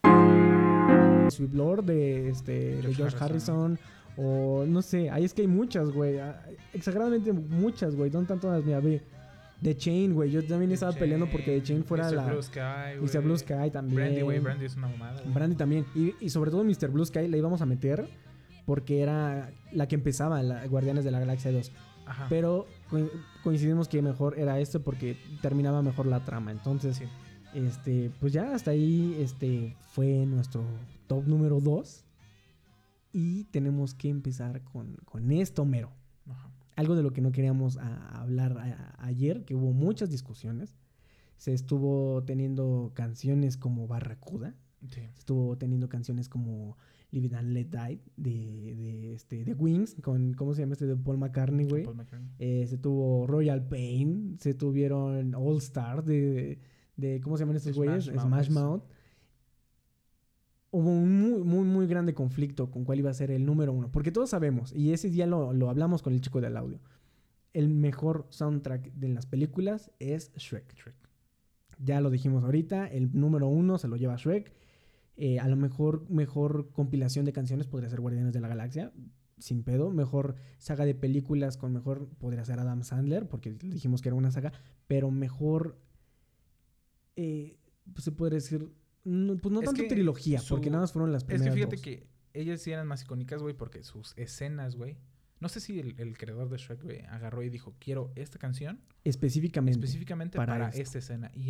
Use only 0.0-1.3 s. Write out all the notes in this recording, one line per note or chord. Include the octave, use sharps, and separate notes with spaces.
G#2 F3 G#3 G#5 C6
G#2 F3 C4